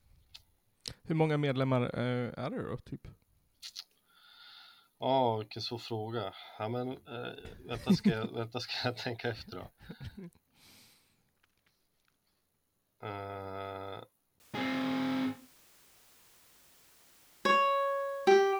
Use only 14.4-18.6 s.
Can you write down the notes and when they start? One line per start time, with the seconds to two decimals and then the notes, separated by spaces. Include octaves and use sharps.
14.55 C4 G#4
17.45 C#5
18.27 G4